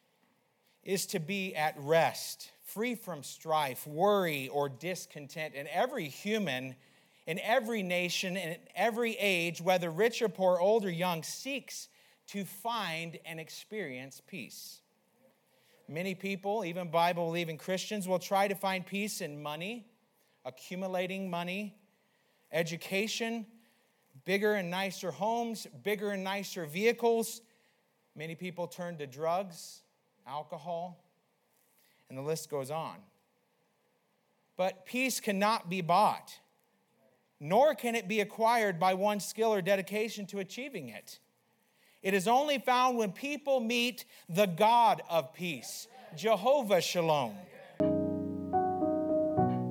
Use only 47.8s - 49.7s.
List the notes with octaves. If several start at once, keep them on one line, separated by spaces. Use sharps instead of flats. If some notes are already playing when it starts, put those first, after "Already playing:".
Already playing: F#2 D#3 G#3 D#4 D#5
F#4 F#5
D#4 D#5
D#4 D#5
D#5
B2 F#3 F#4 F#5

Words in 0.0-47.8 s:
is to be at rest, free from strife, worry, or discontent. And every human in every nation, in every age, whether rich or poor, old or young, seeks to find and experience peace. Many people, even Bible believing Christians, will try to find peace in money, accumulating money, education, bigger and nicer homes, bigger and nicer vehicles. Many people turn to drugs, alcohol, and the list goes on. But peace cannot be bought, nor can it be acquired by one's skill or dedication to achieving it. It is only found when people meet the God of peace, Jehovah Shalom,